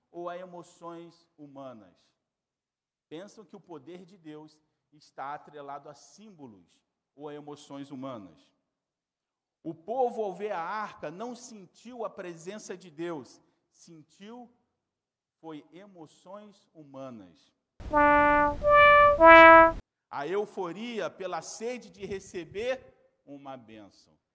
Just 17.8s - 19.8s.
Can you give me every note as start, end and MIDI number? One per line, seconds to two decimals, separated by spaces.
17.93 18.51 62
18.64 19.13 74
19.20 19.66 64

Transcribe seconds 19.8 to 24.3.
A euforia pela sede de receber uma bênção.